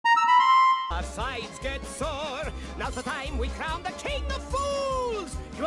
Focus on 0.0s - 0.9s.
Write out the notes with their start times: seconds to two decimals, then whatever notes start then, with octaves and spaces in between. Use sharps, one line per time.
0.05 A#5
0.16 E6
0.28 B5
0.39 C6